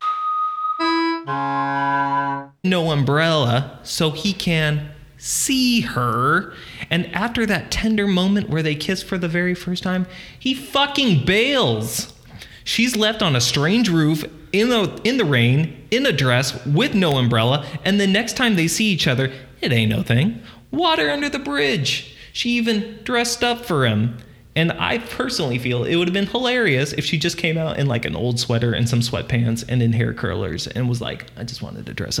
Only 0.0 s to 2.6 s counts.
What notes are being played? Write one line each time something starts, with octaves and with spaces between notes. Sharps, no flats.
D#6
E4
C#3 C6
B5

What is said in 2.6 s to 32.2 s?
no umbrella so he can see her. And after that tender moment where they kiss for the very first time, he fucking bails. She's left on a strange roof in the in the rain, in a dress with no umbrella, and the next time they see each other, it ain't no thing. Water under the bridge. She even dressed up for him. And I personally feel it would have been hilarious if she just came out in like an old sweater and some sweatpants and in hair curlers and was like, I just wanted to dress